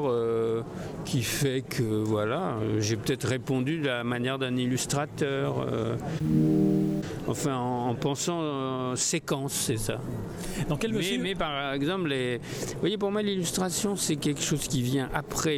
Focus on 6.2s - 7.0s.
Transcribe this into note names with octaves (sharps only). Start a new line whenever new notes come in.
D#3
A#3
G3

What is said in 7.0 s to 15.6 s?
enfin en, pensant euh, séquence, c'est ça. Dans quelle mais, mais, par exemple, les... vous voyez, pour moi, l'illustration, c'est quelque chose qui vient après